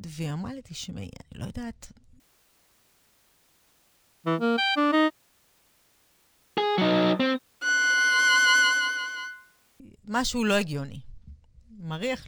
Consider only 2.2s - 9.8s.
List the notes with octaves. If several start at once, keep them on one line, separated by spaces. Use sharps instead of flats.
E3
A#3
G5
D4
D#4
G#4
F#3 D#4
C4
C6 F#6